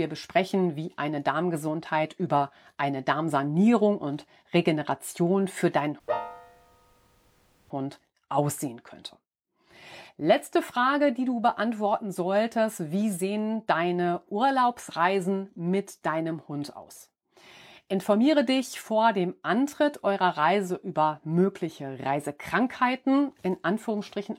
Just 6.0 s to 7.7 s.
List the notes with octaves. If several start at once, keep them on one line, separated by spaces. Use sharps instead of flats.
B4 D5 D#5 F5 A5 A#5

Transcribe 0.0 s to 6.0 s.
wir besprechen, wie eine Darmgesundheit über eine Darmsanierung und Regeneration für deinen